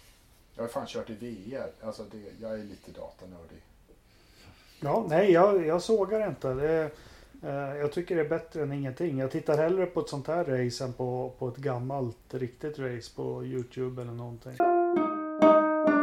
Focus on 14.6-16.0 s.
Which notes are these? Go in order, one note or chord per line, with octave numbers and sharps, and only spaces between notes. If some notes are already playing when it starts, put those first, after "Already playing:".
Already playing: F4
D#4
D#4
D4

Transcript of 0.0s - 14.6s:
jag har fan kört i VR. Alltså det, jag är lite datanördig. Ja, nej, jag, jag sågar inte. Det, eh, jag tycker det är bättre än ingenting. Jag tittar hellre på ett sånt här race än på, på ett gammalt riktigt race på Youtube eller någonting.